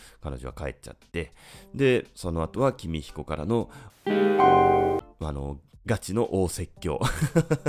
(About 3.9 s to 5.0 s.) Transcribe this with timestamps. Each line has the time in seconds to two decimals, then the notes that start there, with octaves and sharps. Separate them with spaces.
4.07 G#3 D#4 G4
4.39 F#1 F#5 G5 C6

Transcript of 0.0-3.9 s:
彼女は帰っちゃって。で、その後は君彦からの、